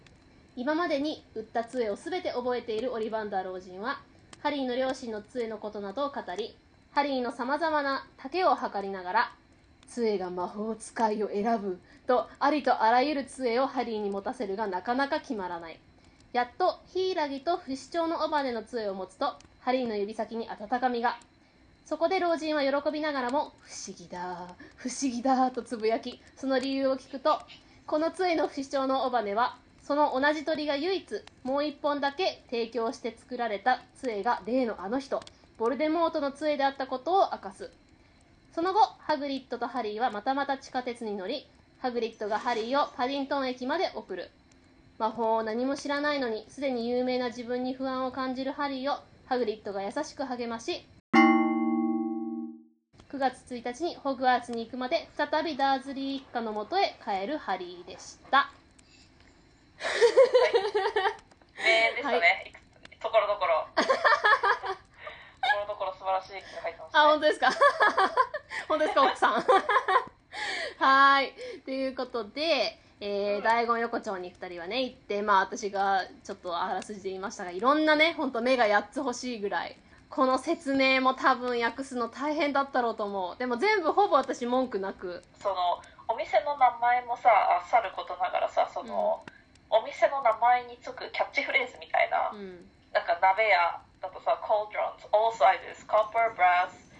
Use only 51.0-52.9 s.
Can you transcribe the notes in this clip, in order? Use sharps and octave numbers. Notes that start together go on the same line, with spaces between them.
A#3 D#4 E4 G5 C#6 C7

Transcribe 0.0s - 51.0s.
今までに売った杖をすべて覚えているオリバンダー老人は、ハリーの両親の杖のことなどを語り、ハリーの様々な丈を測りながら、杖が魔法使いを選ぶと、ありとあらゆる杖をハリーに持たせるがなかなか決まらない。やっと、ヒイラギと不死鳥の尾羽の杖を持つと、ハリーの指先に温かみが。そこで老人は喜びながらも、不思議だ、不思議だ、とつぶやき、その理由を聞くと、この杖の不死鳥の尾羽は、その同じ鳥が唯一、もう一本だけ提供して作られた杖が例のあの人、ボルデモートの杖であったことを明かす。その後、ハグリッドとハリーはまたまた地下鉄に乗り、ハグリッドがハリーをパディントン駅まで送る。魔法を何も知らないのに、すでに有名な自分に不安を感じるハリーを、ハグリッドが優しく励まし、